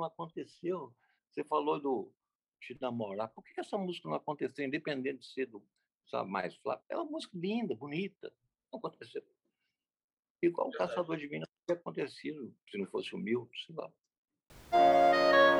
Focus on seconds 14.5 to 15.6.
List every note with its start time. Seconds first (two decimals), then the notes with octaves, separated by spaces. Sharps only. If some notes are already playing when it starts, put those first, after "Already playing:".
14.73 A#2 F3 G#3 C#4 F5
14.93 F5
15.13 D#5
15.33 C#5